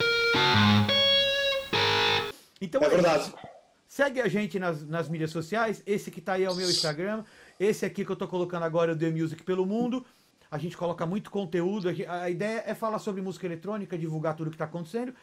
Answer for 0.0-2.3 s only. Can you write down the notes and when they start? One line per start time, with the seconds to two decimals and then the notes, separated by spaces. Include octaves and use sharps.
0.01 A#4
0.36 F#4 A5
0.54 G#2
0.89 C#5
1.74 G#4 A#4